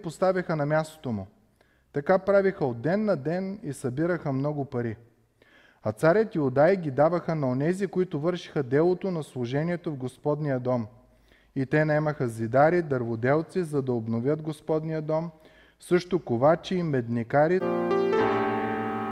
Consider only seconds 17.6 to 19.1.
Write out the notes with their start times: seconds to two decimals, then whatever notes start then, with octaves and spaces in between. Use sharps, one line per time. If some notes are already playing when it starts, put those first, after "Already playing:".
Already playing: A#2 F3 C4 F4 G4
17.91 G4
18.13 A4
18.18 A#1 A2 A3 G4